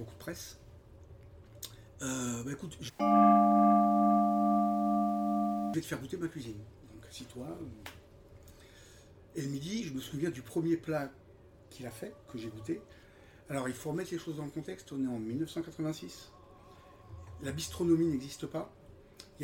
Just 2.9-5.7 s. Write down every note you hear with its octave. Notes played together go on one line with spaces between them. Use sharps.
G#3 D4 D5 F5 D6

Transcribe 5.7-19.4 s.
vais te faire goûter ma cuisine. Donc assis-toi. Et le midi, je me souviens du premier plat qu'il a fait, que j'ai goûté. Alors il faut remettre les choses dans le contexte, on est en 1986. La bistronomie n'existe pas. Il